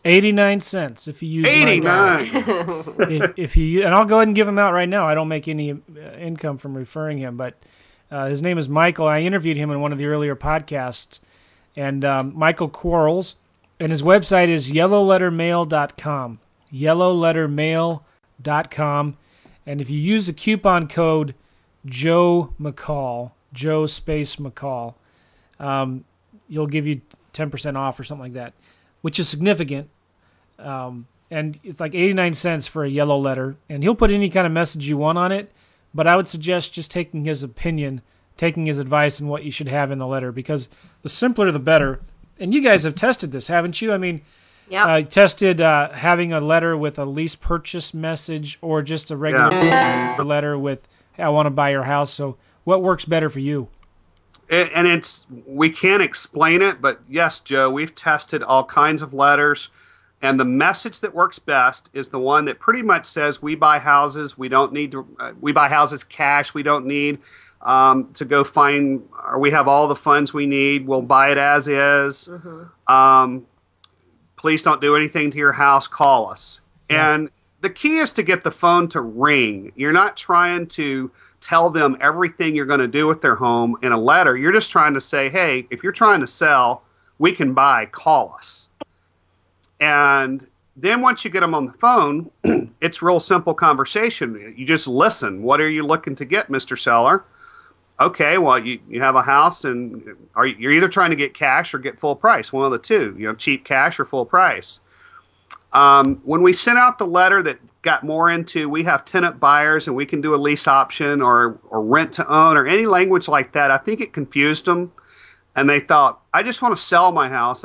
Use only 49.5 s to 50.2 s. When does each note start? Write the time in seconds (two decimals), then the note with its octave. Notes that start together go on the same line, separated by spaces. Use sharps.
49.51 F#3
49.61 E3
49.71 C4
49.82 B2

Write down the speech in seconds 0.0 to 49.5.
89 cents if you use my Eighty if, if you and I'll go ahead and give him out right now. I don't make any uh, income from referring him, but uh, his name is Michael. I interviewed him in one of the earlier podcasts, and um, Michael Quarles, and his website is yellowlettermail.com. Yellowlettermail.com, and if you use the coupon code Joe McCall, Joe Space McCall, um, you'll give you ten percent off or something like that, which is significant. Um, and it's like 89 cents for a yellow letter. And he'll put any kind of message you want on it. But i would suggest just taking his opinion taking his advice and what you should have in the letter. Because the simpler the better. And you guys have tested this haven't you? I mean Yep. uh, tested uh, having a letter with a lease purchase message or just a regular